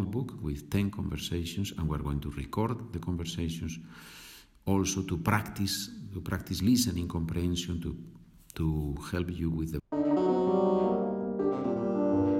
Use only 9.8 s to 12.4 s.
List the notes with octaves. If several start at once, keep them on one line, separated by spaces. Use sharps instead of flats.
D3 D#4
D3
D#4
F#3
F#3 C4
G3
D#4
A#3
A#3
A#3
D3 G4
C3
G3
A#2
A#2 G3
D4
G2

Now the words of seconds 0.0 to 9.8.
book with 10 conversations and we're going to record the conversations also to practice to practice listening comprehension to to help you with the